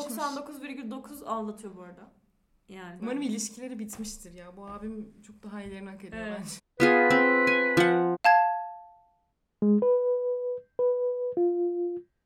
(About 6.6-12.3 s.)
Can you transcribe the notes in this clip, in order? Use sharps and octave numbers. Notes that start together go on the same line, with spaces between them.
B3 F4 G#4 B4
C4
G#5
F3 F#5
F5 A5 G#6
G#3
B4
B4
F4